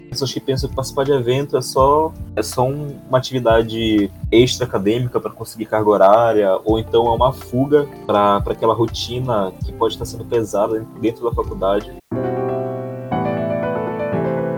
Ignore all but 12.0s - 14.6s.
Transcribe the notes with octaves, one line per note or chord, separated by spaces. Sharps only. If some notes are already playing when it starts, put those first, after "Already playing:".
B2 G3 C4 E4
F#4
G4
E5
A2 E3 G3 B3 F#5
D5
E5
D5
B4
A4
A4
D5
C3 E3 A3 E5
C5
B4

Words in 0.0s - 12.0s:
pessoas que pensam que participar de evento é só, é só um, uma atividade extra acadêmica para conseguir carga horária, ou então é uma fuga para aquela rotina que pode estar sendo pesada dentro da faculdade.